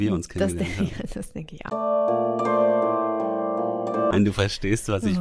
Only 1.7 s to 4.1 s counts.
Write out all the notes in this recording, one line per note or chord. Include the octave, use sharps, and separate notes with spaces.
A3 D5
A#2
D5
A3 C5
A2
G3
A#2
D5
A2 C5